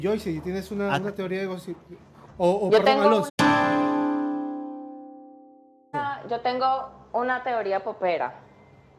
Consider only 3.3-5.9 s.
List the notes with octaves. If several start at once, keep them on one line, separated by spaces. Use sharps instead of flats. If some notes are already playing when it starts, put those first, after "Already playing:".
C4 D4 E4 G#4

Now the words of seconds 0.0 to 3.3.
Joyce, ¿tienes una, Ah. una teoría de gossip? O, o Yo perdón, tengo, Alonso.